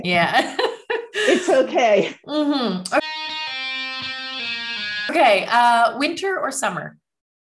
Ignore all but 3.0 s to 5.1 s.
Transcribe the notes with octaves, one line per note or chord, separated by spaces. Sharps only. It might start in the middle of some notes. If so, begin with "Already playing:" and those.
Already playing: D#4
D#4
C4
C4
A#3
G#3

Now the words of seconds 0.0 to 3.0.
Yeah. it's okay. Mm-hmm.